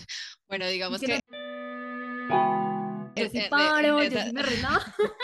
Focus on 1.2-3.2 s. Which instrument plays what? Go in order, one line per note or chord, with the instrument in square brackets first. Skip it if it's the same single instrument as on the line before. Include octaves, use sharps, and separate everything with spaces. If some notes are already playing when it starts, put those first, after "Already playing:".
[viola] B3 [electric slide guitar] D5
[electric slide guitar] C#3 E3 G#3 [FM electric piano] E4 F#4 [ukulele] G5 G#5 B5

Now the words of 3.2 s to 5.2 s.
Yo sí paro, yo sí me